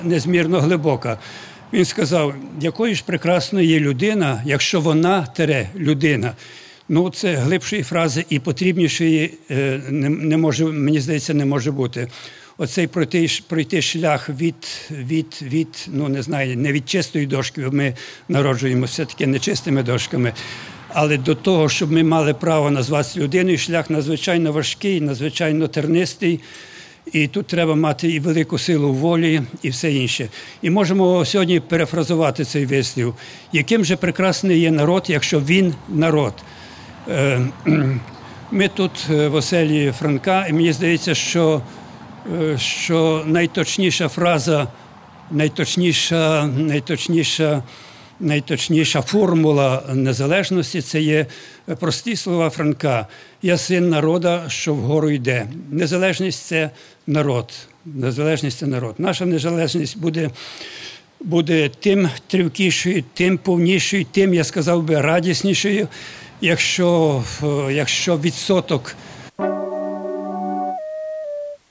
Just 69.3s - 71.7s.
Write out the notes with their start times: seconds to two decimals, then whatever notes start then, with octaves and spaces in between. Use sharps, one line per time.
69.39 G3 D4 F#4 D#5
69.70 D#5
70.01 D#5
70.32 F#5
70.78 D#5
71.25 D5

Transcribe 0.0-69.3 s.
незмірно глибока. Він сказав, якою ж прекрасною є людина, якщо вона тере людина. Ну, це глибшої фрази і потрібнішої не, не може, мені здається, не може бути оцей пройти пройти шлях від від, від, ну не знаю, не від чистої дошки, ми народжуємося все-таки нечистими дошками. Але до того, щоб ми мали право назватися людиною, шлях надзвичайно важкий, надзвичайно тернистий. І тут треба мати і велику силу волі, і все інше. І можемо сьогодні перефразувати цей вислів, яким же прекрасний є народ, якщо він народ. Е, ми тут е, в оселі Франка, і мені здається, що Е, що найточніша фраза, найточніша, найточніша, найточніша формула незалежності це є прості слова Франка. Я син народа, що вгору йде. Незалежність це народ. Незалежність це народ. Наша незалежність буде. Буде тим тривкішою, тим повнішою, тим, я сказав би, радіснішою, якщо е, якщо відсоток